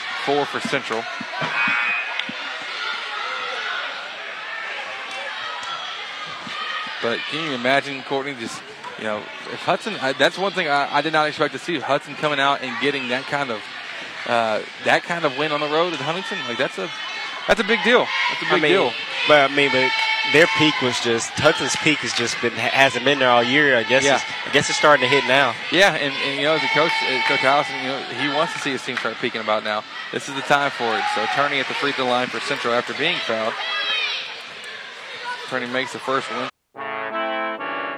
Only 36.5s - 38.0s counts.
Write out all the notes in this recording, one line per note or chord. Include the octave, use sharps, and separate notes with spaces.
A2 C#3
A3 C4 E4
G2 A#2 D3 E3 C#4 D4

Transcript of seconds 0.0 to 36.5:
Four for Central. But can you imagine Courtney just, you know, if Hudson, I, that's one thing I, I did not expect to see Hudson coming out and getting that kind of, uh, that kind of win on the road at Huntington. Like that's a, that's a big deal. That's a big I mean, deal. But I mean, but their peak was just Hudson's peak has just been hasn't been there all year. I guess. Yeah. It's, I guess it's starting to hit now. Yeah, and, and you know, as a coach, uh, Coach Allison, you know, he wants to see his team start peaking about now. This is the time for it. So Turney at the free throw line for Central after being fouled. Turney makes the first one.